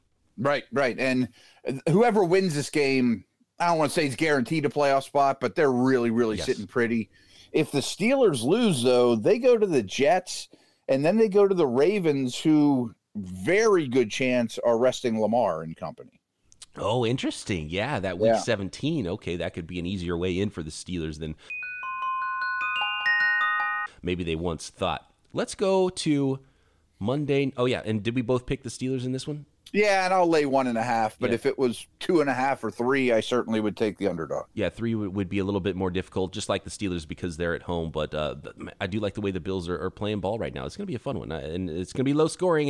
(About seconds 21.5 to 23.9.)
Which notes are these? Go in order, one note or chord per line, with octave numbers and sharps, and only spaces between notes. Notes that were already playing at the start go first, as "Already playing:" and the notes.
Already playing: D#7
F#6
C6
C6
F#6
F#6
D#6 D#7
F7
G#5
G#5
A#6
F#6 A#6
D#6
G#5